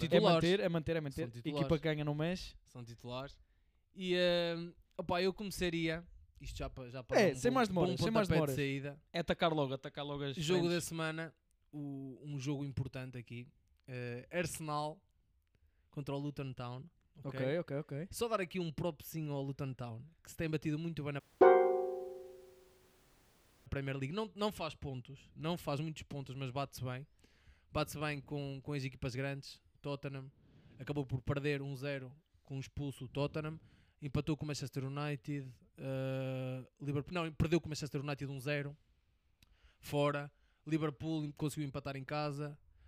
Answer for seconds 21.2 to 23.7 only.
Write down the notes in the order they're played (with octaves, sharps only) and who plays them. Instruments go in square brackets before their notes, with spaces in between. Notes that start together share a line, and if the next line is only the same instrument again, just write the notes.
[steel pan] F#4 G4 A#4 C5 F#5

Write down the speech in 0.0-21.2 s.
É titulares. manter, é manter, é manter. São titulares. Equipa que ganha não mexe. São titulares. E, uh, opá, eu começaria... Isto já para já para É, um sem bom- mais demoras, bom sem mais pontapé de saída. É atacar logo, atacar logo as Jogo da frentes. semana, o- um jogo importante aqui. eh, Arsenal contra o Luton Town. ok? Ok, ok, ok. Só dar aqui um propzinho ao Luton Town, que se tem batido muito bem na